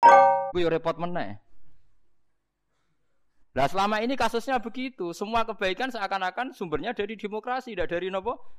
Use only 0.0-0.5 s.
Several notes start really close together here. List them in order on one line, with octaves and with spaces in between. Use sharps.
A#5 C#5 D6 G5